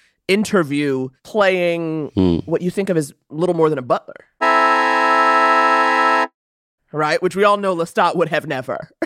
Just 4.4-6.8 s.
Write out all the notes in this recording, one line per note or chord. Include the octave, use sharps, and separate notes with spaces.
C4 E4 A4 E5 G#5 A#5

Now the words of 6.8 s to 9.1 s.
Right, which we all know Lestat would have never.